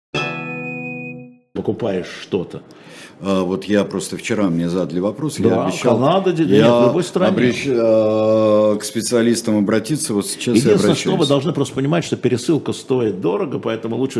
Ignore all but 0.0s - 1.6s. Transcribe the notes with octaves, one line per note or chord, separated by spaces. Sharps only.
C#2 E3 B3 F#4 E5 G#5 A5 D#7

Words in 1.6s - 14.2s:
покупаешь что-то. А, вот я просто вчера мне задали вопрос, да, я обещал, Канада, я нет, в любой стране. Обрещ, э, к специалистам обратиться, вот сейчас Единственное, я обращаюсь. что вы должны просто понимать, что пересылка стоит дорого, поэтому лучше